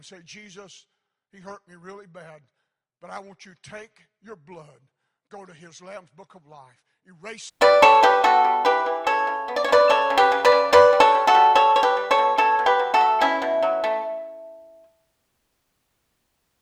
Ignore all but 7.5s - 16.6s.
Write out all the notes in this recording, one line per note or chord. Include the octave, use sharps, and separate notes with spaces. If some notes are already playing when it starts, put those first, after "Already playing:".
G3 B4 D5
G3 A4 C#5
G3 G4 B4
B3 F#4 A4
G3
E3 G4 B4
E3
C#3 A4 C#5
C#3
B3
D5
C#5
C#3 B4 D5
C#3 A4 C#5
C#3
G4 B4
C#3
B4 D5
C#3
G3 B4 D5
G3
A4 C#5
G3
F#4 A4
G3
G3 A4 C#5
G3 C#5
G4 B4
G3
A4 C#5
B2
B2 A4 C#5
B2
G4 B4
F#3
F#4 A4
A3
B2 C#4 E4
B2
F#3
A3